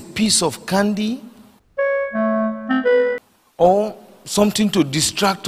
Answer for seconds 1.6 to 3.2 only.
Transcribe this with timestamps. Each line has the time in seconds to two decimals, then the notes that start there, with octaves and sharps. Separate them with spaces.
1.78 C#5
2.13 A3
2.69 C4
2.85 B4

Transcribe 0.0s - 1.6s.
piece of candy